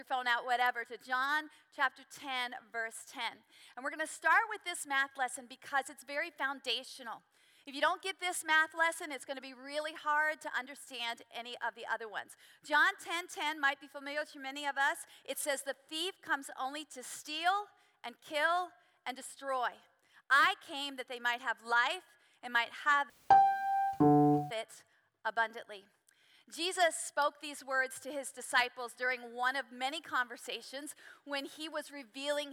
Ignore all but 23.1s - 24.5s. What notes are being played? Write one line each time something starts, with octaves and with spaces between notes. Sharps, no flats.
G5
D3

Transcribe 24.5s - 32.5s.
it abundantly. Jesus spoke these words to his disciples during one of many conversations when he was revealing